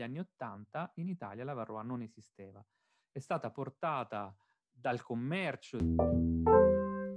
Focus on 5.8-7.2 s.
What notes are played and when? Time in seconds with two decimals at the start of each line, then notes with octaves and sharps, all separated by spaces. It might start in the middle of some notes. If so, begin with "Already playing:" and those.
Already playing: E2
5.99 D5
6.12 E2
6.46 A4
6.52 G3 C5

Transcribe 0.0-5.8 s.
anni 80 in Italia la varroa non esisteva. È stata portata dal commercio